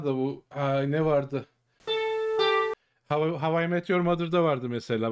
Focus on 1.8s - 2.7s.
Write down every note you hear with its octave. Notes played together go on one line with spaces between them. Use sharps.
A4
G4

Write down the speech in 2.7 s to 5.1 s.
Hava, Hawaii Meteor Mother'da vardı mesela